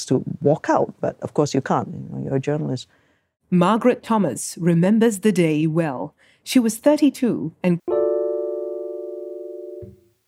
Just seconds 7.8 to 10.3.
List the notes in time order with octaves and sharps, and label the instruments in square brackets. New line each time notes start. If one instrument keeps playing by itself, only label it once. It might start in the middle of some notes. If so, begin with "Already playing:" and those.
[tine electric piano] F4 F#4 A4 D5